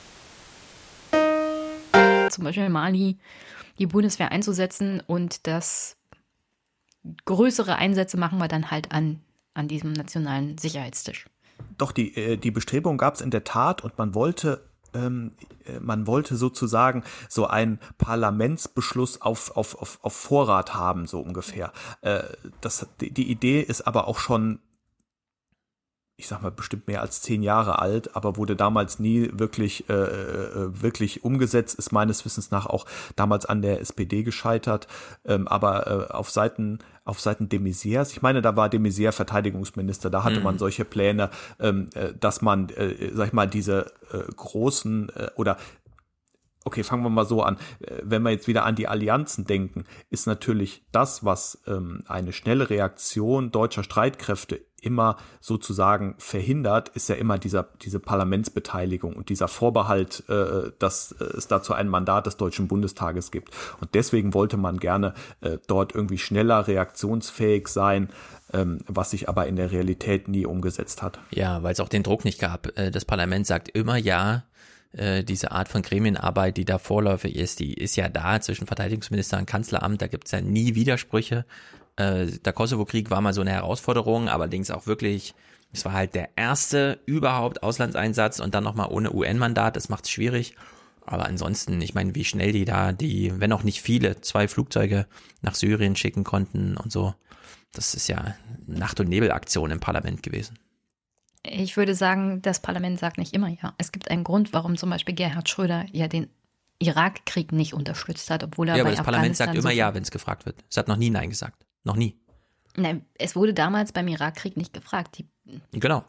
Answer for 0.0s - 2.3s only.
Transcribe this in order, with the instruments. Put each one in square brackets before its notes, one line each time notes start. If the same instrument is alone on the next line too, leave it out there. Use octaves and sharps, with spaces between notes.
[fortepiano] D#4
[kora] G3 A#4 C5 [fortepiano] F5 G5 A#5